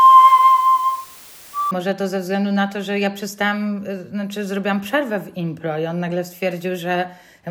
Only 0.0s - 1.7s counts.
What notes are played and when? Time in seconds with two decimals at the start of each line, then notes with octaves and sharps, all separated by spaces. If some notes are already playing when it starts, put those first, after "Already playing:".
Already playing: C6
1.54 D6